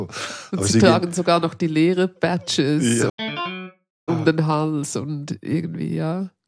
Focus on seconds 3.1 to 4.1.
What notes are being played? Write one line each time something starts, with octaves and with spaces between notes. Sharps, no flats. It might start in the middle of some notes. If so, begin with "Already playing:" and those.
A3
D3
F4
F#3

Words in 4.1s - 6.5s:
um den Hals und irgendwie, ja.